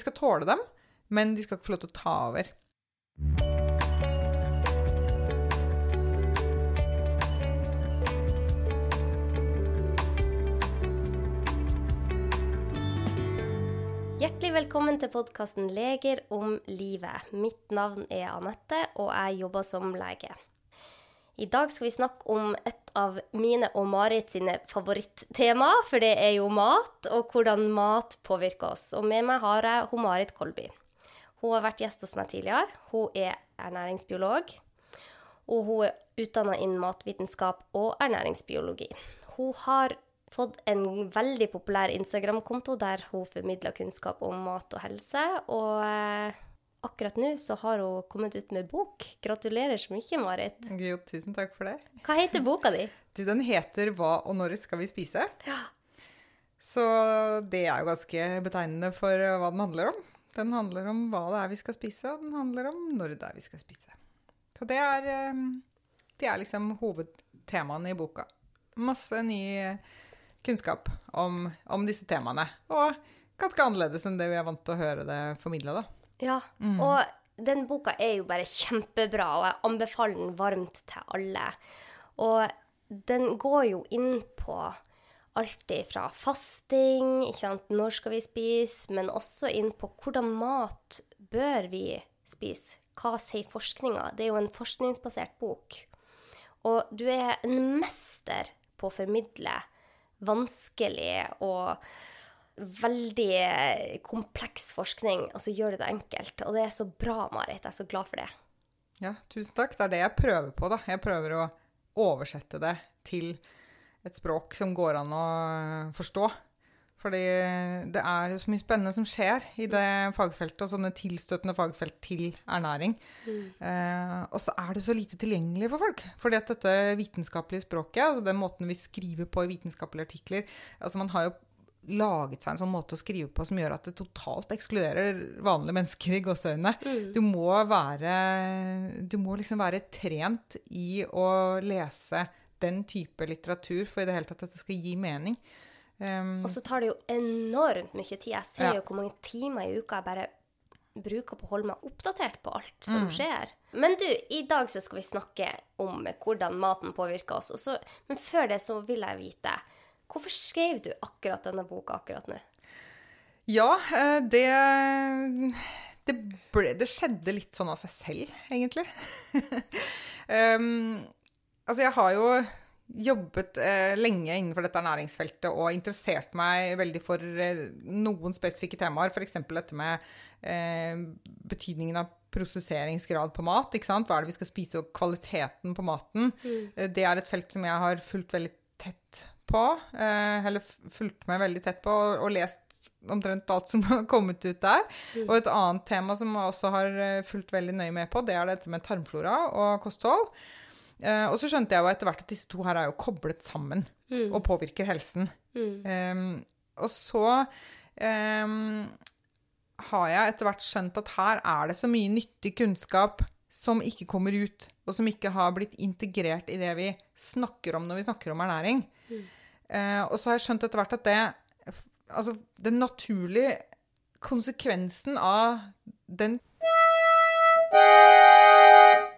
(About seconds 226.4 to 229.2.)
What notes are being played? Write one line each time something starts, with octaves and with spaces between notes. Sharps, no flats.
E5
G#4 D#5 F#5 G5